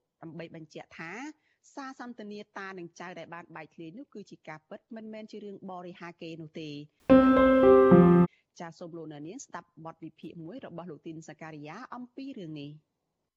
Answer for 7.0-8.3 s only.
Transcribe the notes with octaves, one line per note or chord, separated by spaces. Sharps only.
C4
C5
G4
F3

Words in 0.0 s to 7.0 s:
ដើម្បីបញ្ជាក់ថាសារសន្ទនាតានិងចៅដែលបានបែកធ្លាយនោះគឺជាការពិតមិនមែនជារឿងបរិហាកេនោះទេ